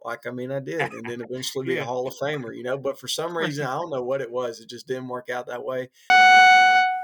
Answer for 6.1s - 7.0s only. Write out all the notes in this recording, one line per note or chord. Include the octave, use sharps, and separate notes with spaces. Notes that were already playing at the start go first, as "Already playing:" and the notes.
Already playing: F#5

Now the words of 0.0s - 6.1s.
Like I mean, I did, and then eventually be yeah. a Hall of Famer. You know, but for some reason, I don't know what it was. It just didn't work out that way.